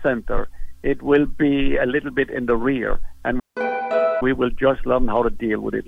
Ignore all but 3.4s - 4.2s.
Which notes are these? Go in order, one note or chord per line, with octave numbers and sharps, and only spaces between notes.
B4 G5
B4 E5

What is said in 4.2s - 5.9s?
we will just learn how to deal with it